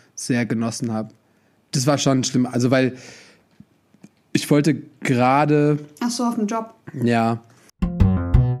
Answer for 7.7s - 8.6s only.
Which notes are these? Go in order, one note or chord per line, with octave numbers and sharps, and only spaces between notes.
F3
F#2
F2
B2